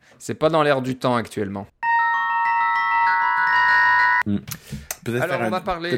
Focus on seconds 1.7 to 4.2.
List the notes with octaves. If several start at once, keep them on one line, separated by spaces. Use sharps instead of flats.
A#5 A#6
E6
C#6
A#5
A#5 B6
E6
C#6 B6
A#5
F#6 G#6
B5
F#6 G#6
A#6
B5 G#6
F#6 A#6
B5
F#6 B6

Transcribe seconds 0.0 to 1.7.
c'est pas dans l'air du temps actuellement.